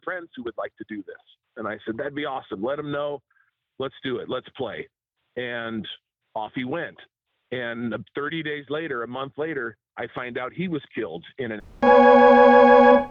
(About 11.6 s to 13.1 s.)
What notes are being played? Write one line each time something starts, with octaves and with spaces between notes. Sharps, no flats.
B3 C#5 G#5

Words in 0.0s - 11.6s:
friends who would like to do this. And I said, that'd be awesome. Let them know. Let's do it. Let's play. And off he went. And 30 days later, a month later, I find out he was killed in an